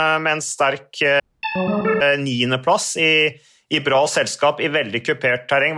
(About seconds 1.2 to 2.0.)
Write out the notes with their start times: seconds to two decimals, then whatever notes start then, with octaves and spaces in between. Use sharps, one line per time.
1.43 A5
1.55 F#3
1.68 G#3
1.85 A4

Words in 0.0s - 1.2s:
med en sterk